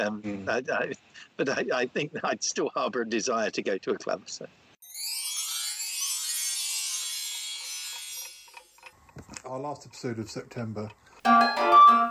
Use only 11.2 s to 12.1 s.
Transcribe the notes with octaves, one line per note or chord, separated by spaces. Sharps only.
A#3 G5
G#5
D4 F4 A4 B5
D6
A#3 E6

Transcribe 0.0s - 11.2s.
Um, I, I, but I, I think I'd still harbour a desire to go to a club. So. Our last episode of September